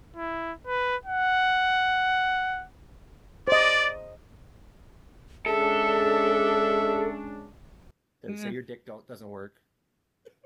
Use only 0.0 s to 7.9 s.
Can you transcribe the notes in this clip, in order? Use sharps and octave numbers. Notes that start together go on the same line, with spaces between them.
E4
B4
F#5
C5 D5 D#5
G#3 C#4 D4 G#4 A4 E5